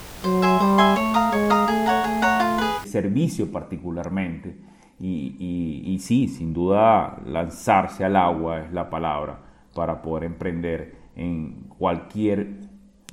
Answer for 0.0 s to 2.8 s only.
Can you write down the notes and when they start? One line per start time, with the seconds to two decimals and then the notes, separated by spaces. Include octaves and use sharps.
0.24 F#3 C5
0.42 E5 G#5 C6
0.60 G3 C5
0.78 E5 G#5 C6
0.96 A3 C#5
1.14 F5 A#5 D#6
1.32 G#3 C#5
1.50 F5 A#5 D#6
1.68 A3 G#4
1.86 C#5 F#5 A#5
2.04 A3 G#4
2.22 C#5 F#5 A#5
2.40 F4
2.58 G#4 B4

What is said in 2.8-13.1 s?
servicio particularmente. Y, sí, sin duda, lanzarse al agua es la palabra para poder emprender en cualquier